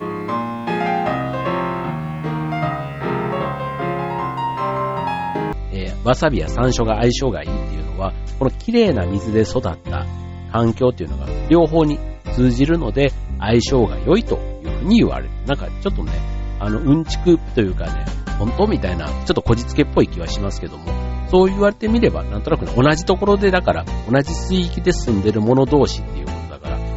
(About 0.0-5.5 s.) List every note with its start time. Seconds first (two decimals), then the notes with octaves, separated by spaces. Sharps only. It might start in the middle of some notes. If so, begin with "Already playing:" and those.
Already playing: G#2 F3 G#3 C#6
0.28 A#2 C6
0.67 F3 G#3 G#5
0.80 F5
0.86 G5
1.06 C2 D#5
1.33 C5
1.45 C3 F3 C#5
1.84 D#2
2.24 D#3 A#3
2.52 F5
2.62 C#2 D#5
3.01 C3 F3 G#3 A#4
3.32 C#5
3.40 C#2 C5
3.60 C5
3.79 C#3 F3 F5
3.99 G#5
4.10 A#5
4.18 C2 C6
4.37 A#5
4.57 C3 G3 C6
4.76 C6
4.96 F2 A#5
5.07 G#5
5.19 A#5
5.35 D#3 G#3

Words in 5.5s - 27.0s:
えー、わさびや山椒が相性がいいっていうのは、この綺麗な水で育った環境っていうのが両方に通じるので、相性が良いというふうに言われる。なんかちょっとね、あの、うんちくというかね、本当みたいな、ちょっとこじつけっぽい気はしますけども、そう言われてみれば、なんとなくね、同じところで、だから、同じ水域で住んでる者同士っていうことだから、